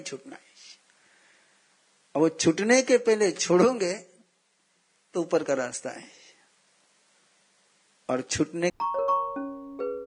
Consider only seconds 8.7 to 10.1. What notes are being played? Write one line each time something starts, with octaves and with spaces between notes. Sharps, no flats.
A#5 C#6
A#4 C#5
A#5 C#6
C#4
G#4 B4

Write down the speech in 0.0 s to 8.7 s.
छूटना है। और वो छूटने के पहले छोड़ोगे तो ऊपर का रास्ता है। और छूटने